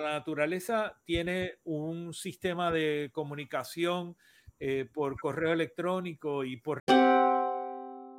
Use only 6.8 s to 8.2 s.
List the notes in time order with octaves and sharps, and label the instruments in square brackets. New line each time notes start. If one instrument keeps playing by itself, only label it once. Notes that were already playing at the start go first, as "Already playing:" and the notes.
[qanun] C4 G4 F#5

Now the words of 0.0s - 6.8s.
la naturaleza tiene un sistema de comunicación por correo electrónico y por